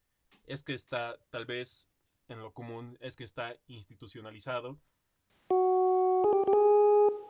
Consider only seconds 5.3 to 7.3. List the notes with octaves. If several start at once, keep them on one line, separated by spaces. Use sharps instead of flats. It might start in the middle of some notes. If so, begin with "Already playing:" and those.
F#4
G#4
G4
G4
G#4